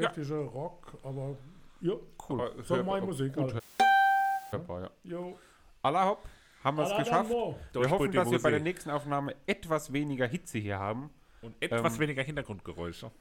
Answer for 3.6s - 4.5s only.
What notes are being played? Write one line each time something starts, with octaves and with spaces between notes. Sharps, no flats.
G5